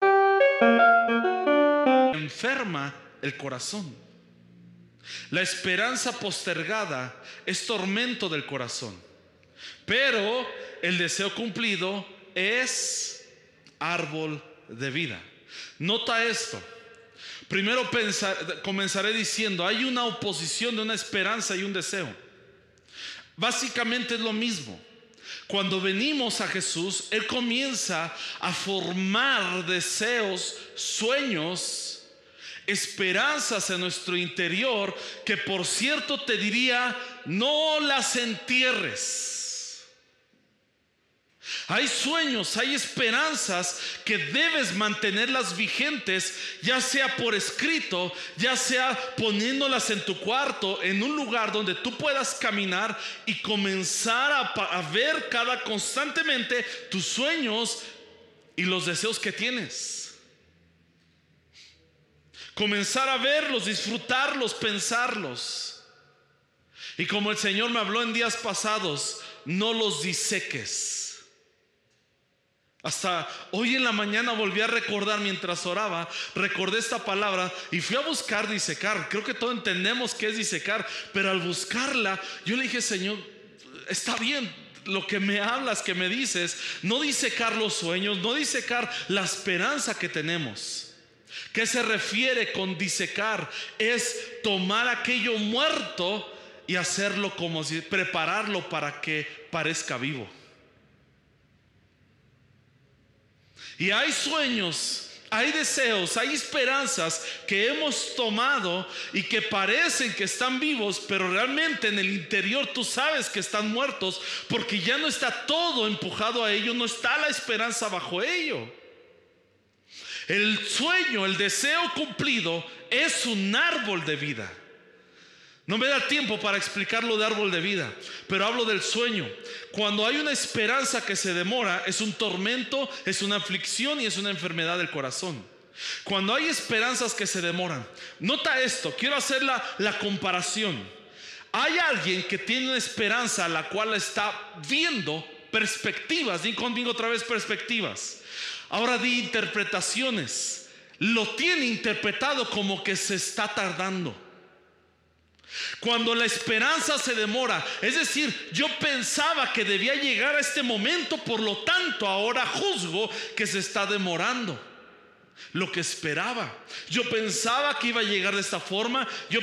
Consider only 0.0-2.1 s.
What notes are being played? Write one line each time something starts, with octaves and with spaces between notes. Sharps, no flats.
G4
C#5
A#3
F5
A#3
F#4
D4
C4